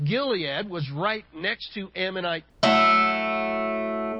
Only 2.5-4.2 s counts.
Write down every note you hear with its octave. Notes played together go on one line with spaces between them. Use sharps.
F#3 A3 E4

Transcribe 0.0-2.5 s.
Gilead was right next to Ammonite